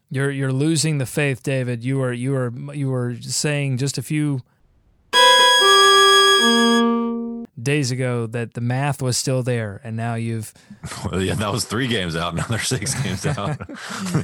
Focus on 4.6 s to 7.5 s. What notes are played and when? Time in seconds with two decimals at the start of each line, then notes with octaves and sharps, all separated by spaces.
5.13 B4 C5 G#6
5.60 G4
6.40 A#3